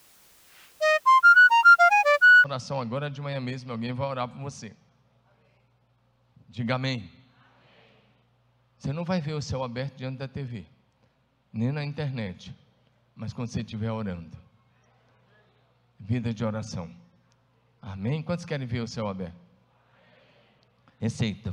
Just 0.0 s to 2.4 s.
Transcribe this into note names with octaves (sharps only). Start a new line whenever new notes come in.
D#5
C6
F6
F#6
A#5
F6
F5
G#5
D5
F#6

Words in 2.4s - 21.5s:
oração agora de manhã mesmo, alguém vai orar por você. Diga amém. Você não vai ver o céu aberto diante da TV, nem na internet, mas quando você estiver orando. Vida de oração. Amém? Quantos querem ver o céu aberto? Receita,